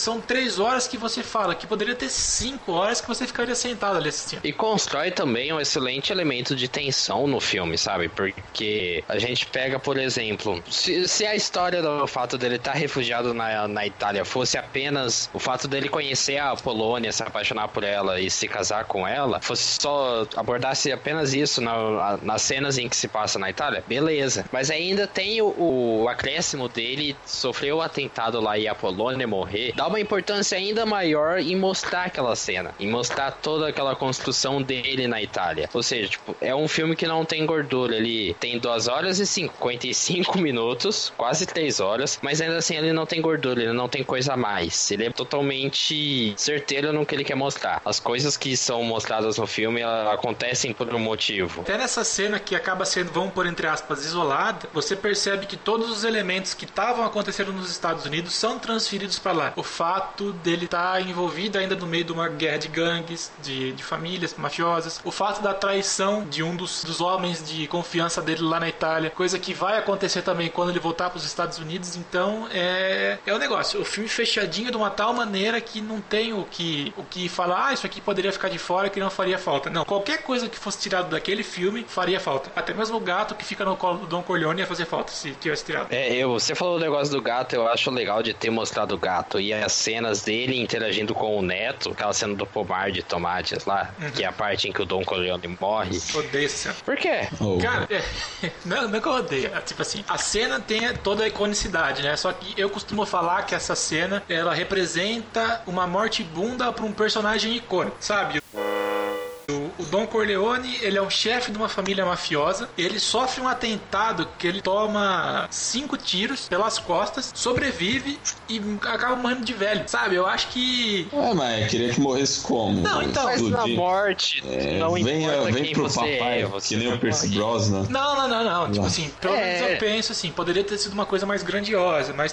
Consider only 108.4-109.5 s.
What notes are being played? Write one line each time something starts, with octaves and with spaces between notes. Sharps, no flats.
G#2 B4 D5